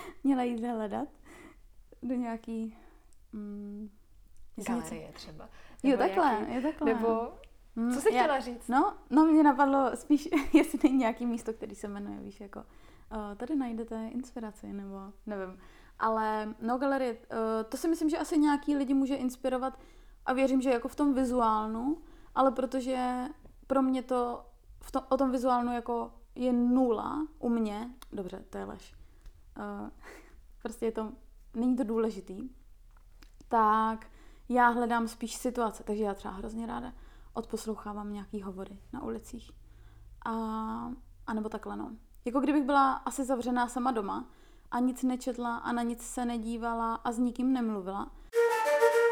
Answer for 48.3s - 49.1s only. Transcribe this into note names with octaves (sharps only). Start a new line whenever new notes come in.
A#4
A5
D5
A#4
A#4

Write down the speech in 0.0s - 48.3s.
měla jít hledat do nějaký mm, Galerie něco... třeba. Nebo jo, takhle, nějaký, jo, takhle. Nebo hmm, co jsi chtěla říct? No, no, mě napadlo spíš, jestli není nějaký místo, který se jmenuje, víš, jako tady najdete inspiraci, nebo nevím. Ale no, galerie, uh, to si myslím, že asi nějaký lidi může inspirovat a věřím, že jako v tom vizuálnu, ale protože pro mě to v tom, o tom vizuálnu jako je nula u mě, dobře, to je lež, uh, prostě je to, není to důležitý, tak já hledám spíš situace, takže já třeba hrozně ráda odposlouchávám nějaký hovory na ulicích. A, a nebo takhle, no. Jako kdybych byla asi zavřená sama doma a nic nečetla a na nic se nedívala a s nikým nemluvila,